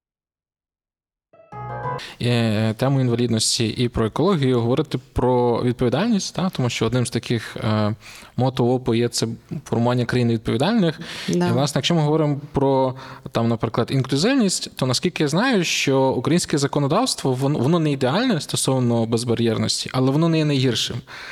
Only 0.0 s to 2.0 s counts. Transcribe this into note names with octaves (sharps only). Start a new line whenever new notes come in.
E5
B1 G#4
A#3 C5 D5
C#3 B3 C#4 B4 A5 C6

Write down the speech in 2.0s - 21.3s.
е, тему інвалідності і про екологію, говорити про відповідальність, та, тому що одним з таких е, мото ОПО є це формування країни відповідальних. Да. І, власне, якщо ми говоримо про там, наприклад, інклюзивність, то наскільки я знаю, що українське законодавство воно, воно не ідеальне стосовно безбар'єрності, але воно не є найгіршим.